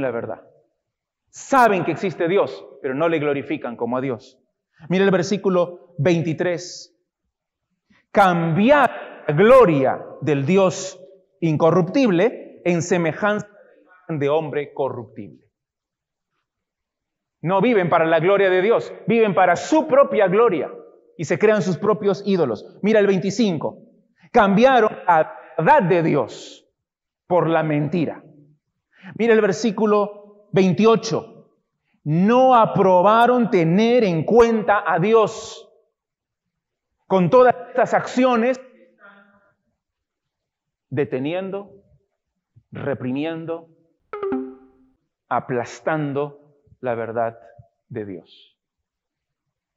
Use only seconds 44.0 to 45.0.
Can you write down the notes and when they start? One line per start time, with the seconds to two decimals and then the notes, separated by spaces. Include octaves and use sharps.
44.13 G#4
44.23 G4
44.32 C4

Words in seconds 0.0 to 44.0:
la verdad. Saben que existe Dios, pero no le glorifican como a Dios. Mira el versículo 23. Cambiar la gloria del Dios incorruptible en semejanza de hombre corruptible. No viven para la gloria de Dios, viven para su propia gloria y se crean sus propios ídolos. Mira el 25. Cambiaron la verdad de Dios por la mentira. Mira el versículo 28. No aprobaron tener en cuenta a Dios. Con todas estas acciones, deteniendo, reprimiendo,